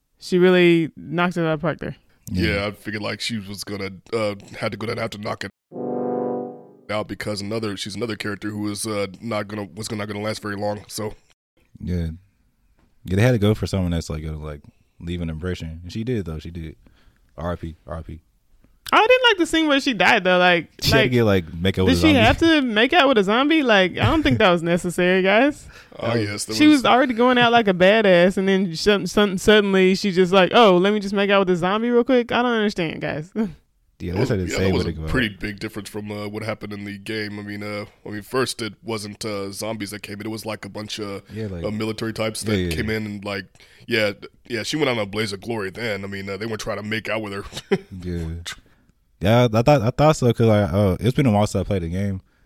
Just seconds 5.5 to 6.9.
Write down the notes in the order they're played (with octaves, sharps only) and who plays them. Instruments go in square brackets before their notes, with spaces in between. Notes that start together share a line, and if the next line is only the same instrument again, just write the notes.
[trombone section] B2 D3 F3 G3 G#3 B3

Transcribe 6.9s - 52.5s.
out because another she's another character who was uh, not gonna was not gonna last very long. So yeah, yeah. They had to go for someone that's like gonna like leave an impression, and she did though. She did. R.I.P. R.I.P. I didn't like the scene where she died though. Like, She had to like get like make up did with a she zombie. have to make out with a zombie? Like, I don't think that was necessary, guys. oh yes, she was already going out like a badass, and then some, some, suddenly she just like, oh, let me just make out with a zombie real quick. I don't understand, guys. Yeah, that's how they yeah, that was a go. pretty big difference from uh, what happened in the game. I mean, uh, I mean, first it wasn't uh, zombies that came in; it was like a bunch of Yeah, like uh, military types that Yeah, yeah, came in and like, yeah, yeah, she went on a blaze of glory. Then, I mean, uh, they weren't trying to make out with her. yeah, yeah. I thought I thought so because I uh, it's been a while since I played the game.